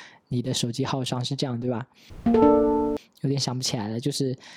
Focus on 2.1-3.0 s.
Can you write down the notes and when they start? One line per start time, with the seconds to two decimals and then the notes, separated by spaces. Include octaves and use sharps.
2.26 A#3
2.34 A4
2.42 D4